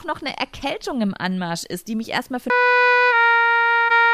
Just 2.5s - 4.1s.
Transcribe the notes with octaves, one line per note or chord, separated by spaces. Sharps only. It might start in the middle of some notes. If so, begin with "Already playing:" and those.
Already playing: B4
A#4
A#4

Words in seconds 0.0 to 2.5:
noch eine Erkältung im Anmarsch ist, die mich erstmal für